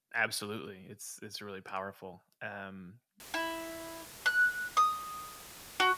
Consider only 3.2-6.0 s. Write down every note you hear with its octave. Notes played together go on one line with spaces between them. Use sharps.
E4
F#6
D#6
F#4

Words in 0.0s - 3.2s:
Absolutely, it's it's really powerful. Um,